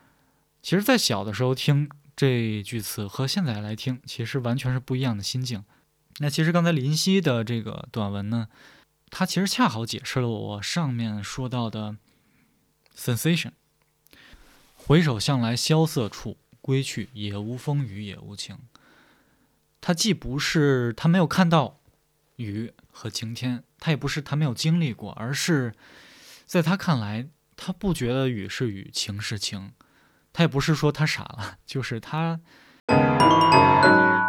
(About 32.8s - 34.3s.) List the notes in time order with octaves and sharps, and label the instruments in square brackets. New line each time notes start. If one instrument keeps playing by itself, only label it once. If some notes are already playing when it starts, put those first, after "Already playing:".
[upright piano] D#2 C#3 G#3 B3 [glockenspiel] A5
[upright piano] G#1 G#2 E3 [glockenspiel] B5
[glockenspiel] C#6
B5
[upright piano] G#1 F#2 C#3 [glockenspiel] A5
[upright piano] G#2 F#3 C#4 [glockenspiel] F#6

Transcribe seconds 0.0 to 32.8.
其实，在小的时候听这句词和现在来听，其实完全是不一样的心境。那其实刚才林夕的这个短文呢，它其实恰好解释了我上面说到的 sensation。回首向来萧瑟处，归去也无风雨也无晴。他既不是他没有看到雨和晴天，他也不是他没有经历过，而是在他看来，他不觉得雨是雨，晴是晴。他也不是说他傻了，就是他